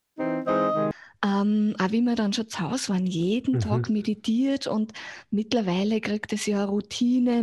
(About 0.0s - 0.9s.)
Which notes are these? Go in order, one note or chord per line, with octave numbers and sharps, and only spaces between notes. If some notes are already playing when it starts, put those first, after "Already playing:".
E3 C4 D#4
E3 G#3 C4 D#4 D#5
C3 D#3 G#3 D#4